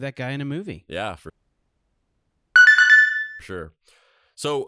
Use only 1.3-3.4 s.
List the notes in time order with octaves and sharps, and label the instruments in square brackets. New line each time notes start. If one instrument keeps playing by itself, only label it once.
[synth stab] F#6
A6
F#6
A6